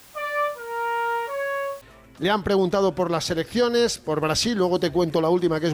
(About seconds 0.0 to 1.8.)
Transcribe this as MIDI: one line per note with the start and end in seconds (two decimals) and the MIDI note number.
0.16 0.48 74
0.58 1.23 70
1.28 1.75 73